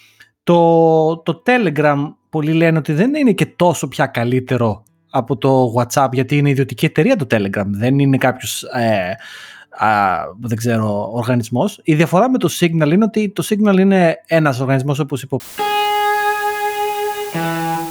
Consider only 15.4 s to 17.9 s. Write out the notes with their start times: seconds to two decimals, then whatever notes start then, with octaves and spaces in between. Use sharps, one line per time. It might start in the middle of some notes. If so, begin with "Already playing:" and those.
15.59 G#4
17.35 E3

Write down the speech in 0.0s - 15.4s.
Το, το Telegram, πολλοί λένε ότι δεν είναι και τόσο πια καλύτερο από το WhatsApp, γιατί είναι ιδιωτική εταιρεία το Telegram. Δεν είναι κάποιος. Ε, δεν ξέρω, οργανισμός. Η διαφορά με το Signal είναι ότι το Signal είναι ένας οργανισμός όπως είπε ο